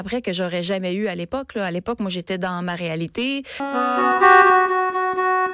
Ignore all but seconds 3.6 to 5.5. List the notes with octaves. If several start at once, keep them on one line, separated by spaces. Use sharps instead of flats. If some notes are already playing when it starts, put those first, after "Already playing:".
Already playing: C#4
B3
F#4
F#4 G4
F#4
F#4
F#4
F#4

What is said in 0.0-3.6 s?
après que j'aurais jamais eu à l'époque. À l'époque, moi, j'étais dans ma réalité.